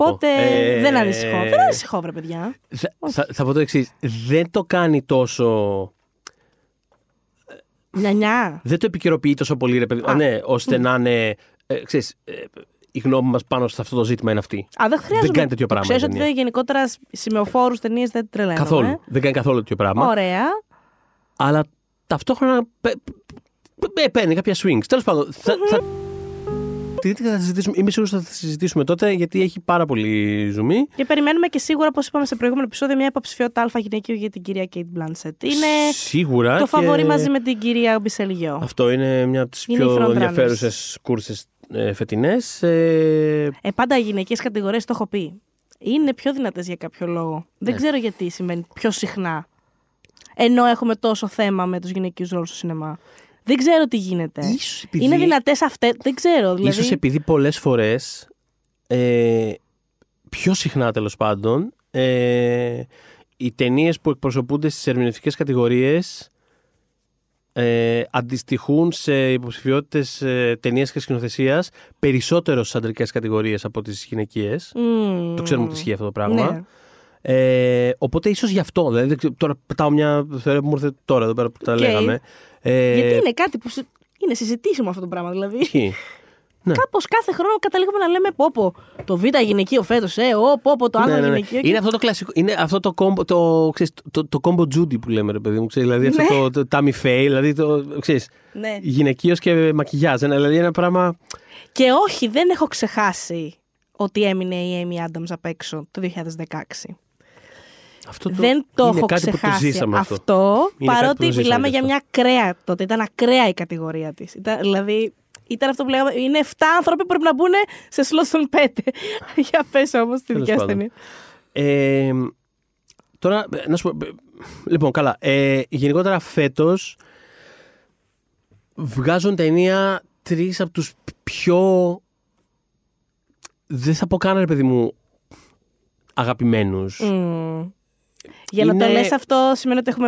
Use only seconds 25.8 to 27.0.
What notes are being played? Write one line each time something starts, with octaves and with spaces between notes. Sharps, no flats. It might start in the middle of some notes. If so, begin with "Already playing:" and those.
Already playing: F2 C#3 F#3 A#3 F4 G4
D2 D3 G3 B3 G#4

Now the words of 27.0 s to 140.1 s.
τη δείτε και θα τη συζητήσουμε. Είμαι σίγουρος ότι θα τη συζητήσουμε τότε γιατί έχει πάρα πολύ ζουμί. Και περιμένουμε και σίγουρα, όπως είπαμε σε προηγούμενο επεισόδιο, μια υποψηφιότητα αλφα γυναικείου για την κυρία Κέιτ Μπλάνσετ. Είναι Σίγουρα. το και φαβορή μαζί με την κυρία Μπισελγιό. Αυτό είναι μια από τις Είναι οι πιο frontrunners. ενδιαφέρουσες κούρσες ε, φετινές. Ε, Ε, πάντα οι γυναικείε κατηγορίες το έχω πει. Είναι πιο δυνατές για κάποιο λόγο. Ναι. Δεν ξέρω γιατί σημαίνει πιο συχνά. Ενώ έχουμε τόσο θέμα με τους γυναικείους ρόλους στο σινεμά. Δεν ξέρω τι γίνεται. Ίσως επειδή- Είναι δυνατές αυτέ. Δεν ξέρω. Δηλαδή... Ίσως επειδή πολλές φορές, ε, πιο συχνά τέλος πάντων, ε, οι ταινίες που εκπροσωπούνται στις ερμηνευτικές κατηγορίες ε, αντιστοιχούν σε υποψηφιότητες ε, ταινίες και σκηνοθεσίας περισσότερο στις αντρικές κατηγορίες από τις γυναικείες. Μμμ. Το ξέρουμε ότι ισχύει αυτό το πράγμα. Ναι. Ε, οπότε ίσως γι' αυτό. Δηλαδή, δεν ξέρω, τώρα πετάω μια θεωρία που μου ήρθε τώρα εδώ πέρα που τα Οκ. λέγαμε. Ε, Γιατί είναι κάτι που συ- είναι συζητήσιμο αυτό το πράγμα, δηλαδή. Ισχύει. Ναι. Κάπως κάθε χρόνο καταλήγουμε να λέμε πόπο. Το Β γυναικείο φέτος, ε, ο πόπο το άλλο Ναι, ναι, ναι. γυναικείο. Είναι αυτό το κλασικό. Είναι αυτό το combo το, ξέρεις, το, το combo Judy που λέμε, ρε παιδί μου. Ξέρεις, δηλαδή αυτό Ναι. το, το Tammy Faye, δηλαδή το. Ξέρεις, Ναι. γυναικείος και μακιγιάζ. Ένα, δηλαδή ένα πράγμα. Και όχι, δεν έχω ξεχάσει ότι έμεινε η Amy Adams απ' έξω το 2016. Αυτό το, δεν το είναι έχω κάτι που το ξεχάσει ζήσαμε αυτό. αυτό, Είναι κάτι που παρότι το ζήσαμε μιλάμε και για αυτό. μια κρέα τότε. Ήταν ακραία η κατηγορία της. Δηλαδή, ήταν αυτό που λέγαμε. Είναι 7 άνθρωποι που πρέπει να μπουν σε σλότ των 5. για πες όμως τη Τέλος δικιά σου πάντων. ταινία. Ε, τώρα, ε, να σου πω. ε, Λοιπόν, καλά. Ε, γενικότερα φέτος βγάζουν ταινία τρεις από τους πιο. Δεν θα πω καν, ρε παιδί μου, αγαπημένους. Μμμ. Για να το Είναι- λες αυτό σημαίνει ότι έχουμε